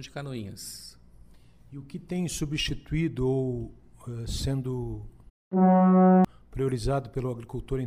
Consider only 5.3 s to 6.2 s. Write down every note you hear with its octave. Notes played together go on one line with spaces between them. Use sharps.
F#3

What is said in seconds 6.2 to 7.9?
priorizado pelo agricultor em